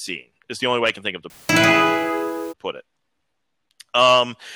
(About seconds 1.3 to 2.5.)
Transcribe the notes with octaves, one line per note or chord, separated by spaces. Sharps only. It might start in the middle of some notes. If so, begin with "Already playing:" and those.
E4
B4
G#4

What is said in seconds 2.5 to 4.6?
put it um,